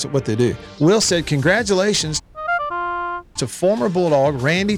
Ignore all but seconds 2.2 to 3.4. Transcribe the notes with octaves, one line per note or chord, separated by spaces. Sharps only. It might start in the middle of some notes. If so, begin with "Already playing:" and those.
D#5
F5
D5
F4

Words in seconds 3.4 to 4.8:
to former Bulldog Randy